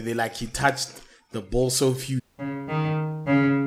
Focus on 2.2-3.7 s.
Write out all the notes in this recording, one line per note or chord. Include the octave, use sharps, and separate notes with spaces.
C#3
D#3
C#3